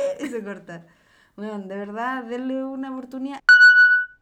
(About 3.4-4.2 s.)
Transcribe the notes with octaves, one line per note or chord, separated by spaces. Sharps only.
F#6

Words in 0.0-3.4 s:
y se corta. Bueno, de verdad, denle una oportunidad.